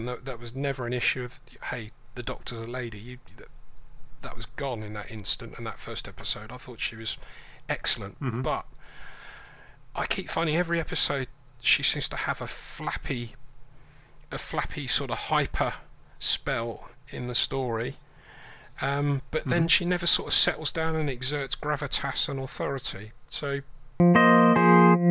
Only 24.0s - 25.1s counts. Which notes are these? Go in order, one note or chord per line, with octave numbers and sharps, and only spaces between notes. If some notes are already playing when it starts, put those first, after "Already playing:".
Already playing: F3
A#3 C5 D#5
F3 G#4 C5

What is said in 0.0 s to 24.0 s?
That, that was never an issue of hey, the doctor's a lady. You, that, that was gone in that instant and that first episode. I thought she was excellent, mm-hmm. but I keep finding every episode she seems to have a flappy a flappy sort of hyper spell in the story. Um, but mm-hmm. then she never sort of settles down and exerts gravitas and authority. So